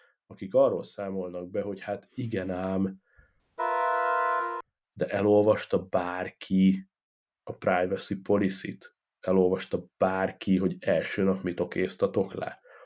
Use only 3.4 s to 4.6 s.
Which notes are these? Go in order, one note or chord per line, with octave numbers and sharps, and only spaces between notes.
F4 A#4 B4 E5